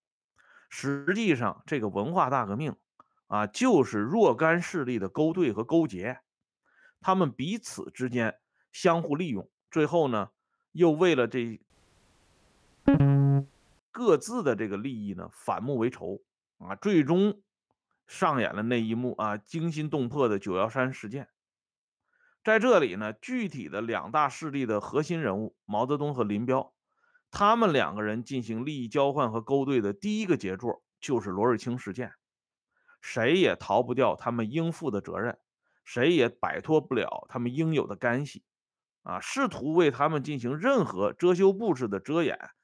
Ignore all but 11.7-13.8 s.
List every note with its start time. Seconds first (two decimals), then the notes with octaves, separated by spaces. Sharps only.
12.88 C#4
12.94 D#3
13.00 C#3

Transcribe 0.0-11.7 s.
实际上，这个文化大革命啊，就是若干势力的勾兑和勾结，他们彼此之间相互利用，最后呢，又为了这。